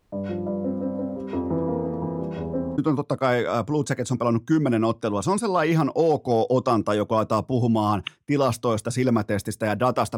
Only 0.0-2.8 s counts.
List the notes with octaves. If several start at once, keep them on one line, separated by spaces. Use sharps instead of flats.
G2
F3
G2
C4
C4
C4
G3
F2
E3
A#3
A#3
E3
G3
E2
C4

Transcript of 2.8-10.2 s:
Nyt on totta kai äh, Blue Jackets on pelannut kymmenen ottelua. Se on sellainen ihan ok otanta, joka aletaan puhumaan tilastoista, silmätestistä ja datasta.